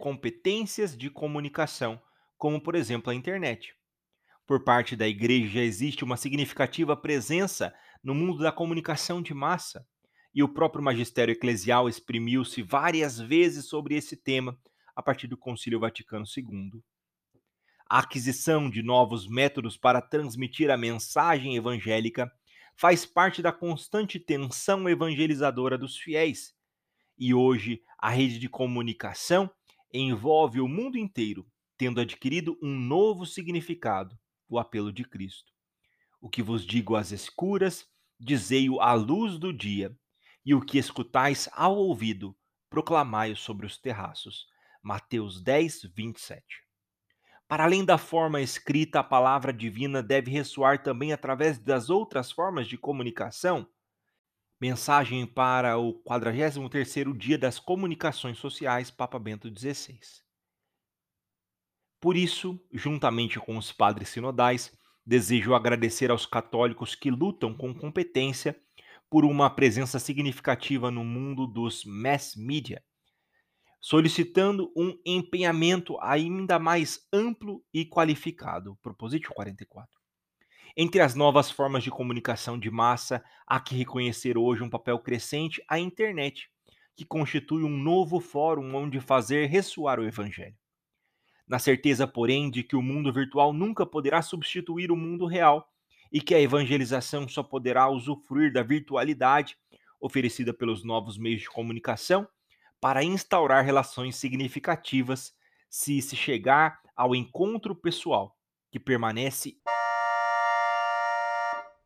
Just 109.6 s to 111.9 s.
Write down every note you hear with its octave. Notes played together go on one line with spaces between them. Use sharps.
D5 F5 A#5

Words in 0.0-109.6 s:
competências de comunicação, como por exemplo a internet. Por parte da igreja existe uma significativa presença no mundo da comunicação de massa, e o próprio magistério eclesial exprimiu-se várias vezes sobre esse tema a partir do Concílio Vaticano II. A aquisição de novos métodos para transmitir a mensagem evangélica faz parte da constante tensão evangelizadora dos fiéis. E hoje a rede de comunicação envolve o mundo inteiro, tendo adquirido um novo significado, o apelo de Cristo. O que vos digo às escuras, dizei-o à luz do dia, e o que escutais ao ouvido, proclamai-o sobre os terraços. Mateus 10, 27. Para além da forma escrita, a palavra divina deve ressoar também através das outras formas de comunicação. Mensagem para o 43º dia das comunicações sociais, Papa Bento XVI. Por isso, juntamente com os padres sinodais, desejo agradecer aos católicos que lutam com competência por uma presença significativa no mundo dos mass media solicitando um empenhamento ainda mais amplo e qualificado. Propositio 44. Entre as novas formas de comunicação de massa, há que reconhecer hoje um papel crescente a internet, que constitui um novo fórum onde fazer ressoar o evangelho. Na certeza, porém, de que o mundo virtual nunca poderá substituir o mundo real e que a evangelização só poderá usufruir da virtualidade oferecida pelos novos meios de comunicação, para instaurar relações significativas se se chegar ao encontro pessoal, que permanece